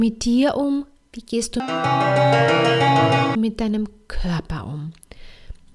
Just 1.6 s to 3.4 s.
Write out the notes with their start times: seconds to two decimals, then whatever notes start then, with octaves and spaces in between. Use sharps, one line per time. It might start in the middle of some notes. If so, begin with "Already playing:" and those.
Already playing: C4
1.68 E3
1.84 C3 C#4
2.01 G3
2.16 C#4
2.32 A#3
2.39 C#3
2.48 C3 E3
2.64 A#3
2.80 C3 C#4
2.96 A#2 E3
3.12 B2 C#4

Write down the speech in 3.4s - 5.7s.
mit deinem Körper um.